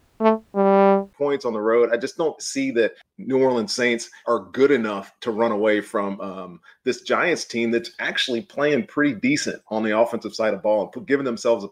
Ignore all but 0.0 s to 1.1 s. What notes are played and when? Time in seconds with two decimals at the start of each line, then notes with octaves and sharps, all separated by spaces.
0.21 A3
0.56 G3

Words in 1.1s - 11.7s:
points on the road. I just don't see that New Orleans Saints are good enough to run away from um, this Giants team that's actually playing pretty decent on the offensive side of ball and giving themselves